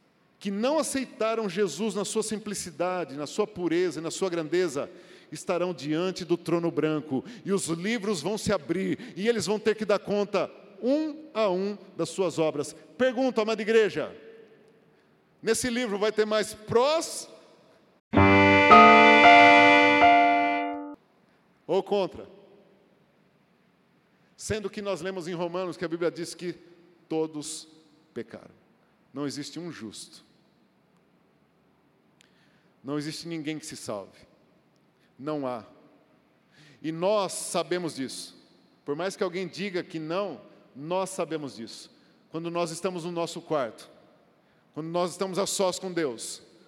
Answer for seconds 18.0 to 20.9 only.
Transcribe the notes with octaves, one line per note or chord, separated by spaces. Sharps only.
G2 D4 B4
A3 F5 D#6
F5
F5